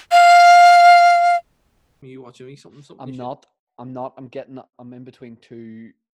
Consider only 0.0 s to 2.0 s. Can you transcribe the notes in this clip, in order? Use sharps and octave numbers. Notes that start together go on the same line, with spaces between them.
F5